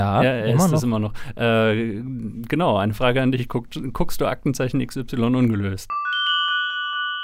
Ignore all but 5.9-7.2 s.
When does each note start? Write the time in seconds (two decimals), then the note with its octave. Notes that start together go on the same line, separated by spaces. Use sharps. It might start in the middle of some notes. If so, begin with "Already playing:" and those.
Already playing: D6
6.05 F#6
6.13 G7
6.27 F#6 F#7
6.48 F#6
6.70 F#6
6.93 F#6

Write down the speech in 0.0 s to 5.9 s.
Ja, ja er immer ist noch. es immer noch. Äh, genau, eine Frage an dich. Guck, guckst du Aktenzeichen XY ungelöst?